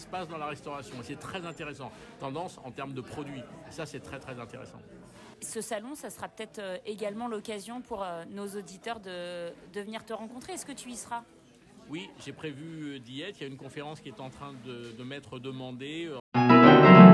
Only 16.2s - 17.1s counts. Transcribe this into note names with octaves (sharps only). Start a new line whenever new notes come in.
B2 G#5
B3 C4 E4 A#4 B4 E5
D#2 D3 C4 D#4 F#4 G5
C#3 F#3 A#4 C5 E5
E3 F#3 A3